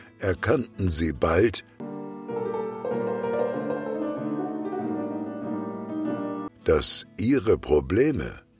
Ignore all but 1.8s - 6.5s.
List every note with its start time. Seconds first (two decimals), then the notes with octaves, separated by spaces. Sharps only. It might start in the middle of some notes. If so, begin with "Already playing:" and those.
Already playing: D3 G3 A#3
2.28 A#2 G3 A#3 A#4
2.36 A4
2.45 G4
2.54 A4
2.85 C5
2.91 A#2 G3 A#3 A#4
3.07 C5
3.23 A#4
3.33 D5
3.39 C5
3.54 D3 A3 C5
3.70 C5
3.86 A4
3.94 D#4
4.02 D4
4.16 D3 A3 D#4
4.39 F#4
4.48 D#4
4.65 G4
4.72 F#4
4.79 A2 G3 A#3 D#4
4.95 D4
5.11 D#4
5.26 D4
5.42 A2 G3 A#3 D#4
5.89 D#4
6.05 A#2 G3 A#3 D4